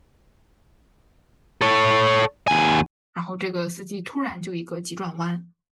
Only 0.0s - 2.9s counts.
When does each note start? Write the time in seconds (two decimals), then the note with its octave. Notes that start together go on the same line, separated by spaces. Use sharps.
1.61 A4 C#5
2.48 D#2 G#5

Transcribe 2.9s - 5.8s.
然后这个司机突然就一个急转弯。